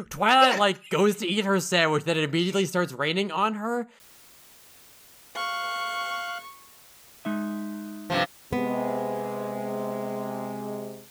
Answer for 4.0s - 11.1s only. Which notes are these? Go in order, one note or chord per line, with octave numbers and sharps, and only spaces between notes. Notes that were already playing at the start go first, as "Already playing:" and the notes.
F5 C#6 F#6
G#3 D#4 E5
G2 C3 F3
C3 G#3 B3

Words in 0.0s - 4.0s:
Twilight like goes to eat her sandwich, then it immediately starts raining on her.